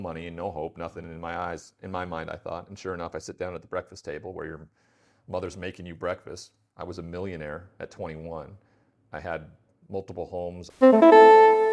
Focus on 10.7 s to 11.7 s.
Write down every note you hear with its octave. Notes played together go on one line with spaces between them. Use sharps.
C4
A3
E4
A4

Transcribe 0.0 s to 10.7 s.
money and no hope, nothing in my eyes, in my mind, I thought. And sure enough, I sit down at the breakfast table where your mother's making you breakfast. I was a millionaire at 21. I had multiple homes.